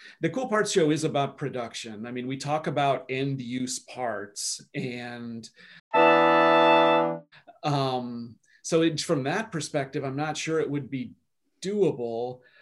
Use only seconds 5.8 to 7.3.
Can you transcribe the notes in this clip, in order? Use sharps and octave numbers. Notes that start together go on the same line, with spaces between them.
E3 B3 D4 E5 A5